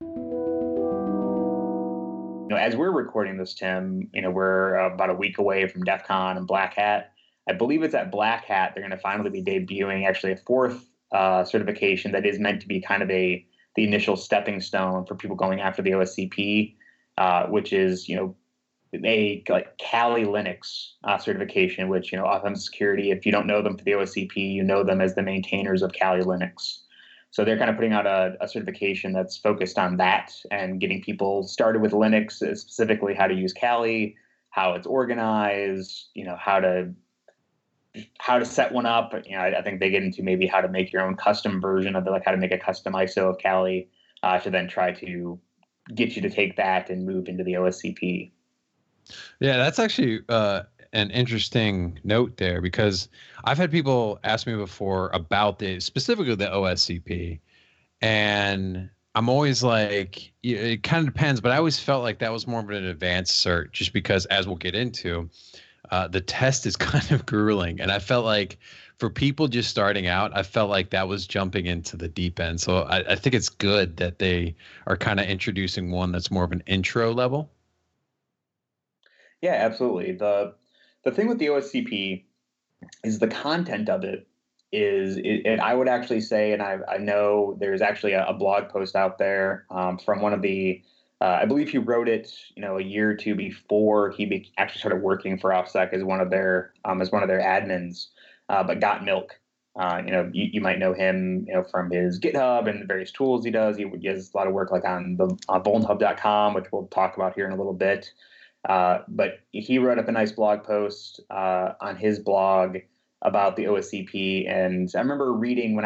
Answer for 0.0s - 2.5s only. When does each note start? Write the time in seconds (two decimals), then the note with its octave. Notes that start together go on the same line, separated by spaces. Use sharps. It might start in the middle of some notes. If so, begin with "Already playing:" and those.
0.01 E4
0.16 B3
0.31 B4
0.47 E4
0.61 B3
0.76 G4
0.92 G3
1.07 D#4
1.22 B3
1.37 E4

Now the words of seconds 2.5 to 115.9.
know, as we're recording this, Tim, you know, we're about a week away from DEF CON and Black Hat. I believe it's at Black Hat they're going to finally be debuting actually a fourth uh, certification that is meant to be kind of a the initial stepping stone for people going after the OSCP, uh, which is you know a like Kali Linux uh, certification, which you know Offensive Security. If you don't know them for the OSCP, you know them as the maintainers of Kali Linux. So they're kind of putting out a, a certification that's focused on that and getting people started with Linux, uh, specifically how to use Kali, how it's organized, you know, how to how to set one up. You know, I, I think they get into maybe how to make your own custom version of it, like how to make a custom ISO of Kali uh, to then try to get you to take that and move into the OSCP. Yeah, that's actually uh, an interesting note there because I've had people ask me before about the specifically the OSCP, and I'm always like, it kind of depends, but I always felt like that was more of an advanced cert, just because as we'll get into, uh, the test is kind of grueling, and I felt like for people just starting out, I felt like that was jumping into the deep end. So I, I think it's good that they are kind of introducing one that's more of an intro level. Yeah, absolutely. The the thing with the OSCP is the content of it is, it, and I would actually say, and I, I know there's actually a, a blog post out there um, from one of the, uh, I believe he wrote it, you know, a year or two before he be, actually started working for OffSec as one of their um, as one of their admins, uh, but g0tmi1k. Uh, you know, you, you, might know him, you know, from his GitHub and the various tools he does. He, he does a lot of work like on the on vulnhub.com, which we'll talk about here in a little bit. Uh, but he wrote up a nice blog post uh, on his blog about the OSCP, and I remember reading when